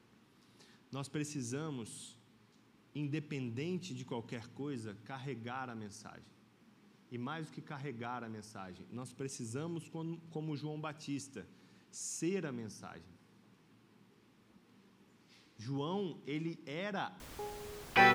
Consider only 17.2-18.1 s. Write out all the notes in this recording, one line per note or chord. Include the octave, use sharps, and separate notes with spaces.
G#4
B2 G3 B3 F#4 A4 B4 G5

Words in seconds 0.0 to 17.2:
Nós precisamos, independente de qualquer coisa, carregar a mensagem e mais do que carregar a mensagem, nós precisamos, como João Batista, ser a mensagem. João, ele era